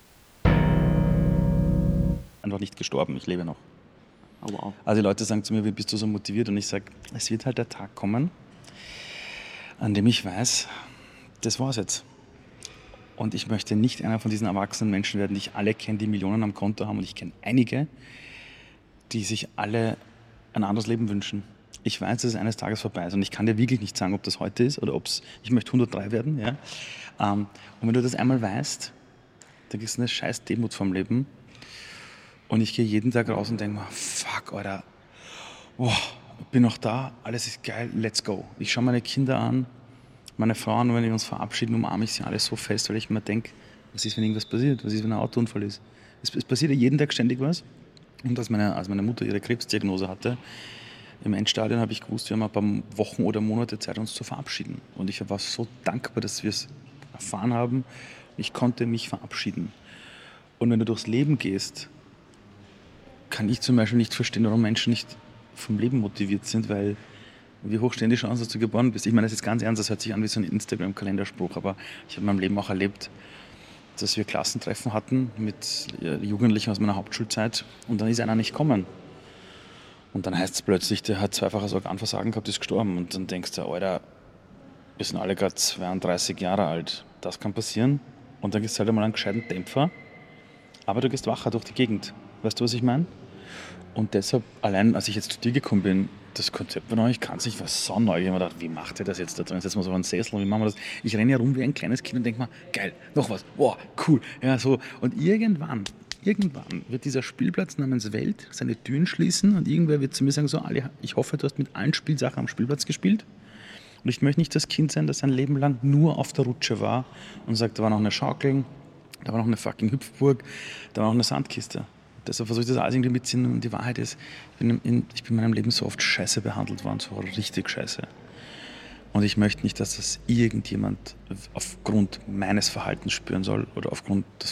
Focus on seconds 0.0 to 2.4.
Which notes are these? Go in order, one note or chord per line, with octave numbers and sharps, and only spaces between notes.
F1 B1 A#2 D#3